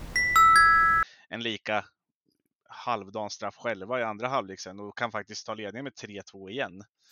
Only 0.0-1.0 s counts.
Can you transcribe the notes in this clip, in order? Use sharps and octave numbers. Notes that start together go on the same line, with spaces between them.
B6
E6
G#6